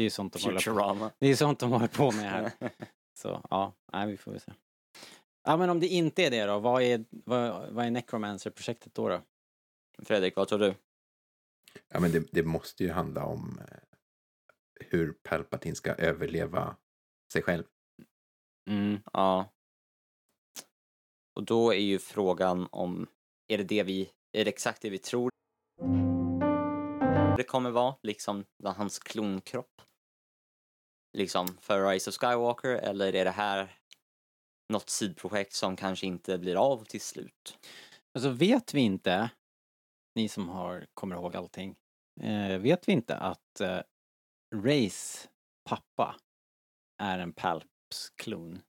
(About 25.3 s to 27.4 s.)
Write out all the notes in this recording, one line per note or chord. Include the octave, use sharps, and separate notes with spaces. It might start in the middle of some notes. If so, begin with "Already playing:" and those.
G2 F3 C4
D4
G1 G2 D#3 B3 C4
D4